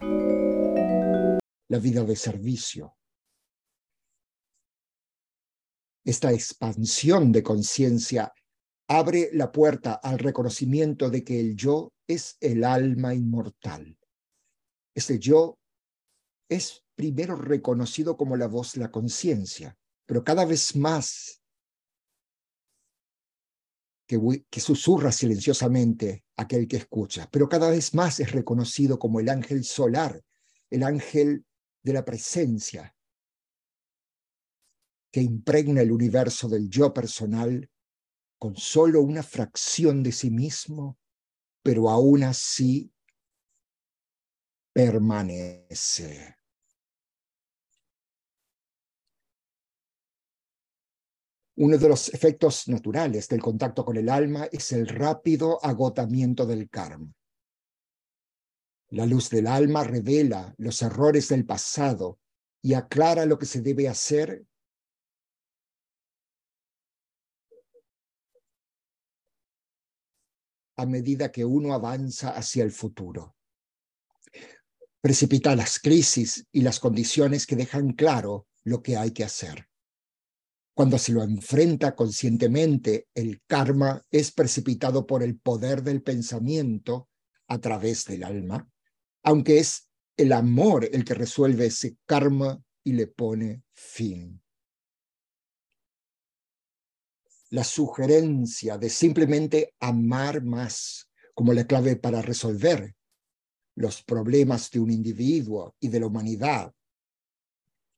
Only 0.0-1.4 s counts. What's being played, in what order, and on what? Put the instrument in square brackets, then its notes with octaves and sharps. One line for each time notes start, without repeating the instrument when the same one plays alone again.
[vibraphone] G#3 B3 D#4 F#4 C#5
D5
C5
C#5
D5
D#5
E5
F#3 A#3 D#4 E5
B4
G4
F#4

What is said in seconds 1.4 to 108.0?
la vida de servicio. Esta expansión de conciencia abre la puerta al reconocimiento de que el yo es el alma inmortal. Este yo es primero reconocido como la voz, la conciencia, pero cada vez más que, susurra silenciosamente aquel que escucha, pero cada vez más es reconocido como el ángel solar, el ángel de la presencia, que impregna el universo del yo personal con solo una fracción de sí mismo, pero aún así permanece. Uno de los efectos naturales del contacto con el alma es el rápido agotamiento del karma. La luz del alma revela los errores del pasado y aclara lo que se debe hacer a medida que uno avanza hacia el futuro. Precipita las crisis y las condiciones que dejan claro lo que hay que hacer. Cuando se lo enfrenta conscientemente, el karma es precipitado por el poder del pensamiento a través del alma, aunque es el amor el que resuelve ese karma y le pone fin. La sugerencia de simplemente amar más como la clave para resolver los problemas de un individuo y de la humanidad